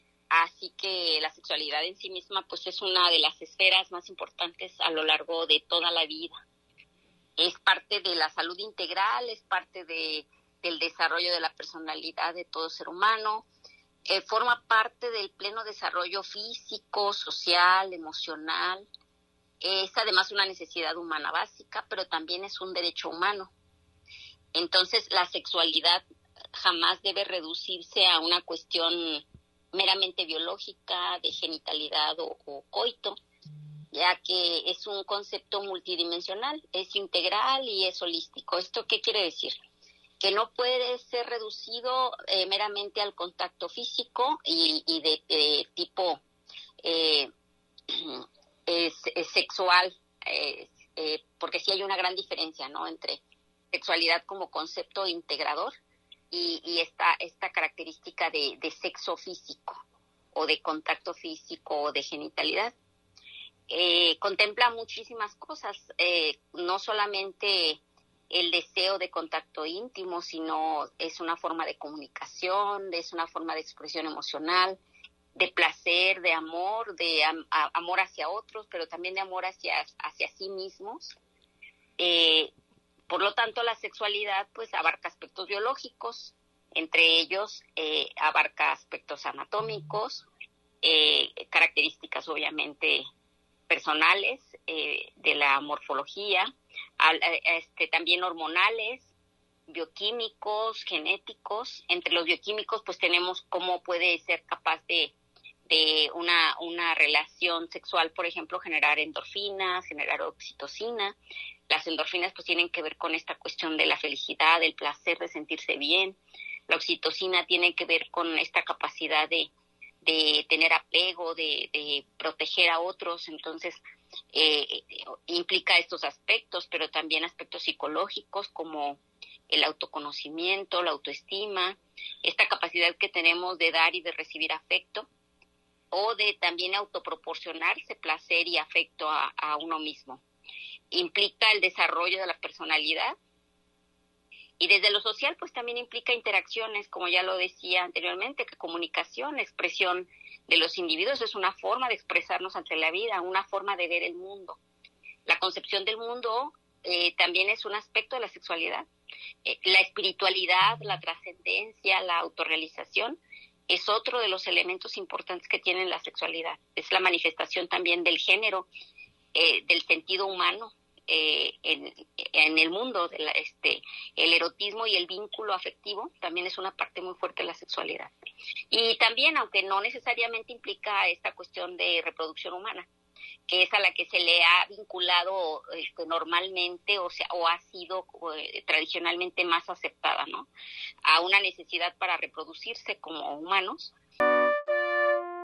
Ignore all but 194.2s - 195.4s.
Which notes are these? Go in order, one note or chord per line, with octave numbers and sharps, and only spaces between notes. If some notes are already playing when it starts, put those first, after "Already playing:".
Already playing: B3 D4 F#4 D5
F4 D5